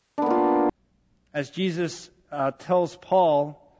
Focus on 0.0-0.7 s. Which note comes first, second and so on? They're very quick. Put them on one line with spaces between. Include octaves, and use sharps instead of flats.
D4 B3 A#3 F4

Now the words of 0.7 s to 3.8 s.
As Jesus uh, tells Paul